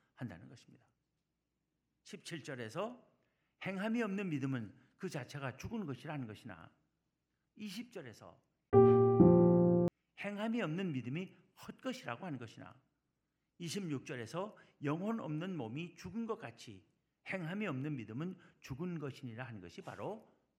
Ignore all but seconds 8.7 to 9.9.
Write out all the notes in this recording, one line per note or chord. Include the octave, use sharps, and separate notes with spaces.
A#2 G4
F3